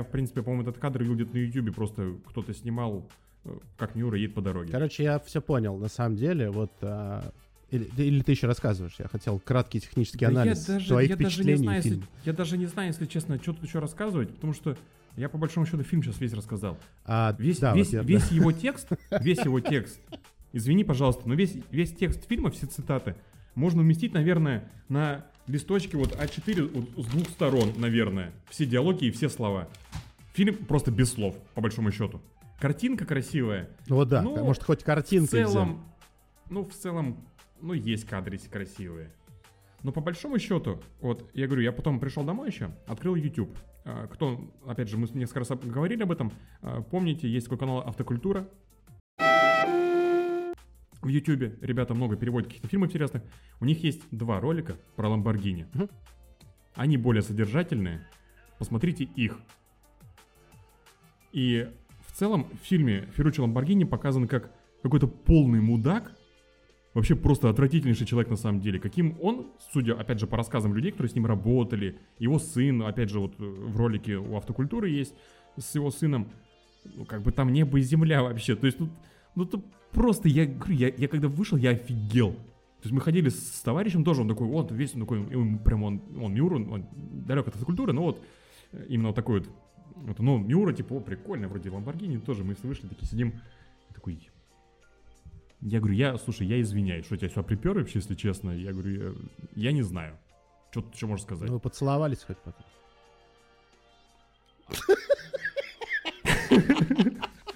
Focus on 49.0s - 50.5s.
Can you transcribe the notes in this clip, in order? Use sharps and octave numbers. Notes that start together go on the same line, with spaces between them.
E5 G5
F4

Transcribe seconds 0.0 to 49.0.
в принципе, по-моему, этот кадр видел где-то на ютубе, просто кто-то снимал как Миура едет по дороге. Короче, я все понял. На самом деле, вот а, или, или ты еще рассказываешь? Я хотел краткий технический да анализ я даже, твоих я впечатлений даже не знаю, Если, я даже не знаю, если честно, что тут еще рассказывать, потому что я по большому счету фильм сейчас весь рассказал. А, весь да, весь, вот я, весь да. его текст, весь его текст, извини, пожалуйста, но весь, весь текст фильма, все цитаты, можно уместить, наверное, на листочке вот А4 вот, с двух сторон, наверное. Все диалоги и все слова. Фильм просто без слов, по большому счету. Картинка красивая. Ну да, ну, может хоть картинка. В целом, ну в целом, ну есть кадры красивые. Но по большому счету, вот я говорю, я потом пришел домой еще, открыл YouTube. А, кто, опять же, мы несколько раз говорили об этом. А, помните, есть такой канал Автокультура